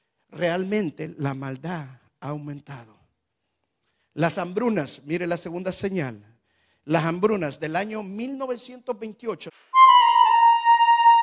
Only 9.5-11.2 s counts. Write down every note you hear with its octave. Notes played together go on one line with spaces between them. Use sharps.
C6
B5
A#5
B5
A5
A#5